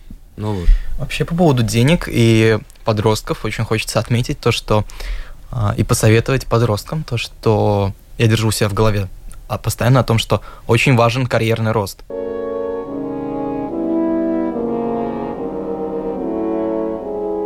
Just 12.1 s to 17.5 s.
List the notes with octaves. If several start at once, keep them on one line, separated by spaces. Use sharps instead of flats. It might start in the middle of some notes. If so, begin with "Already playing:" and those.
Already playing: A3 C#4 F#4 A#4 C#5
C3 D#3 G#3 C#4
G3 B3 E4
E2 C#3 F3 A#3
F#2 D#3 G3 C4
F#3 A3 C#4 E4 A4
G3 C4 E4 G#4